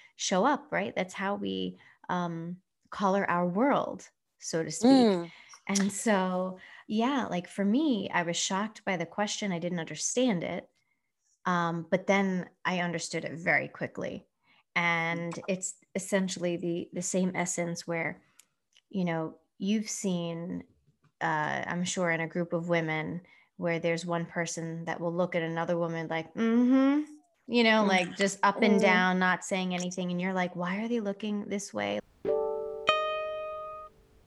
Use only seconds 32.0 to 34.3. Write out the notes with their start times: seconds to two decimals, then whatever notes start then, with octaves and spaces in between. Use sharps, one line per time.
32.25 G4 A4 D5
32.89 D#5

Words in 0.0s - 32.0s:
show up, right? That's how we um, color our world, so to speak. Mm. And so, yeah, like for me, I was shocked by the question. I didn't understand it. Um, but then I understood it very quickly. And it's essentially the, the same essence where, you know, you've seen, uh, I'm sure, in a group of women where there's one person that will look at another woman like, mm hmm, you know, mm. like just up and mm. down, not saying anything. And you're like, why are they looking this way?